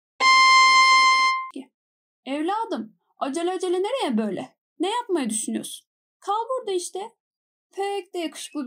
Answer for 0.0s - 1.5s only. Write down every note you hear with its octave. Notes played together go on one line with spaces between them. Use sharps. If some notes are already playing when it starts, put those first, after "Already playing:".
C6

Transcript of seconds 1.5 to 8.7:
ki, evladım acele acele nereye böyle? Ne yapmayı düşünüyorsun? Kal burada işte. Pek de yakışıklı